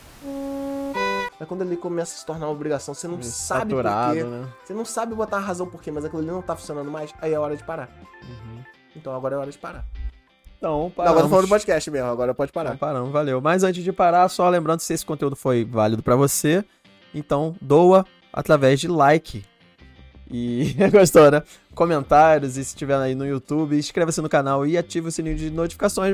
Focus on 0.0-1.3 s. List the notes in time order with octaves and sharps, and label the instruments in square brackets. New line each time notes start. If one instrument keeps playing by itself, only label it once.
[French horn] C#4
[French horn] G3 [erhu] B4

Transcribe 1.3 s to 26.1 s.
Mas quando ele começa a se tornar uma obrigação, você não sabe por Saturado, quê. né? Você não sabe botar a razão por quê, mas aquilo ali não tá funcionando mais, aí é hora de parar. Uhum. Então agora é hora de parar. Então, Não, paramos. agora falando do podcast mesmo, agora pode Então, parar. paramos, valeu. Mas antes de parar, só lembrando se esse conteúdo foi válido pra você, então doa através de like. E gostou, né? Comentários, e se estiver aí no YouTube, inscreva-se no canal e ative o sininho de notificações.